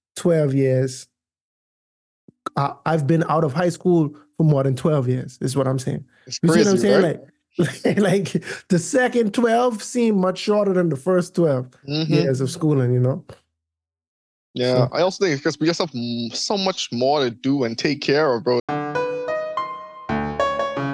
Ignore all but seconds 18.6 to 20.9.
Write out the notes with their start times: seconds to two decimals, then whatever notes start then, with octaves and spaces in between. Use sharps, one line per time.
18.69 D3
18.95 B4
19.28 D#5
19.57 C6
20.09 D2
20.40 C#5
20.59 C#5
20.77 C#3